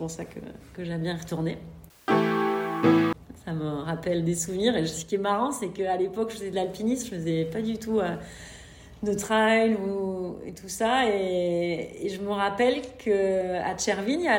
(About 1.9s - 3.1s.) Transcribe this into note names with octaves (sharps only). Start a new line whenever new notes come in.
E3 A3 E4 G4
A2 E3 B3 E4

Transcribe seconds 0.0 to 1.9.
pour ça que, que j'aime bien retourner.